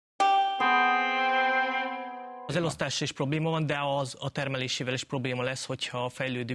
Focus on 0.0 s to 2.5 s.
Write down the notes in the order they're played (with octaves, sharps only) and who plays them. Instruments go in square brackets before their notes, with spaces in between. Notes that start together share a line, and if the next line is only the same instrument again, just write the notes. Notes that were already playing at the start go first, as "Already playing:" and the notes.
[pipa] G4
[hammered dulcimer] B3 G#4 C5 [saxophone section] C4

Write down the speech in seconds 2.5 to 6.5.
Az elosztással is probléma van, de az a termelésével is probléma lesz, hogyha a fejlődő